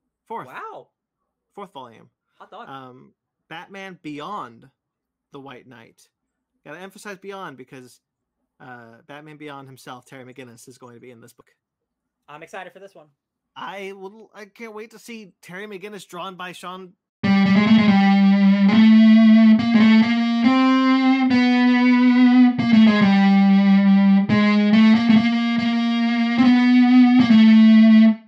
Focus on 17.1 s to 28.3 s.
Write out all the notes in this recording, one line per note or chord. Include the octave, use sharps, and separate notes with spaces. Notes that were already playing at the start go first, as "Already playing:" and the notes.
G3
G3
G#3
A3
G#3
G3
G#3
A3
A#3
G#3
A3
A#3
C4
B3
A#3
A3
G#3
G3
G#3
A3
A#3
A3
A#3
A#3
C4
B3
A#3
A3